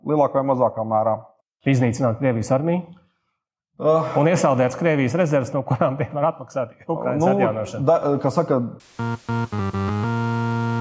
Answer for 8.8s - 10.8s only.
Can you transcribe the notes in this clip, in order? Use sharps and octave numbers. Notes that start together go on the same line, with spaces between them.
A#2
A#2
G#2
G2
G2
G#2
A#2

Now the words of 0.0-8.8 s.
lielākā vai mazākā mērā. Iznīcināt Krievijas armiju. Uh, un iesaldēts Krievijas rezerves, no kurām tie var atmaksāt Ukraiņas nu, atjaunošanu. Da, kā saka,